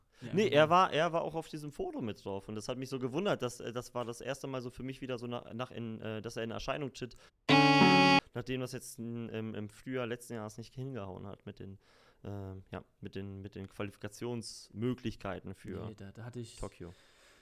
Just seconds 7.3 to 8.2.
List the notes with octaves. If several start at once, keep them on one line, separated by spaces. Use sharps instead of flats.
D3 C#4
F#3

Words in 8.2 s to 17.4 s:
nachdem das jetzt in, im, im Frühjahr letzten Jahres nicht hingehauen hat mit den, äh, ja, mit den, mit den Qualifikationsmöglichkeiten für nee, da, da hatte ich, Tokio.